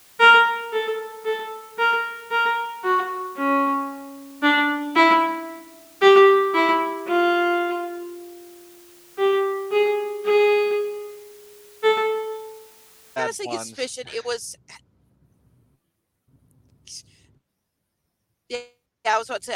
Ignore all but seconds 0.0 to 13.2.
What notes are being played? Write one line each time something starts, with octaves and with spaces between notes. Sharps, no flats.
A#4
A4
A4
A#4
A#4
F#4
C#4
D4
E4
G4
E4
F4
G4
G#4
G#4
A4